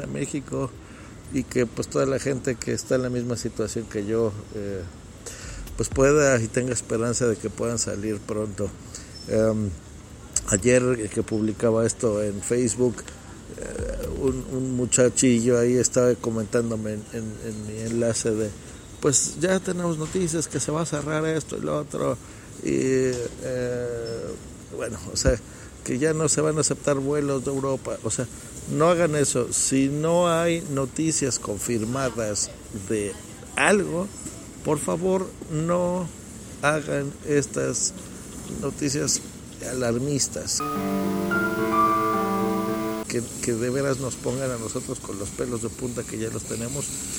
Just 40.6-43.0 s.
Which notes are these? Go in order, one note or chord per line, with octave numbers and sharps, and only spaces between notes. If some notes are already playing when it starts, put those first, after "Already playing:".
Already playing: D3 D#6
G2
F3
A2 F6
A2
D6
A2
G3
A2
A2